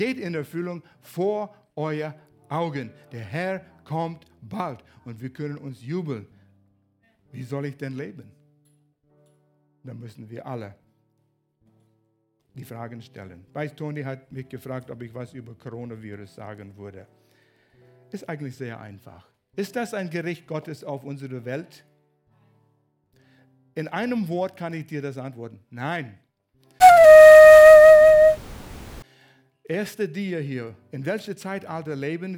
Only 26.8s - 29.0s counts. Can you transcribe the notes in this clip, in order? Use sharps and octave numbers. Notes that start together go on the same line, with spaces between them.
F#5
F5
E5
D#5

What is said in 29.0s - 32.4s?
Erste Dia hier. In welchem Zeitalter leben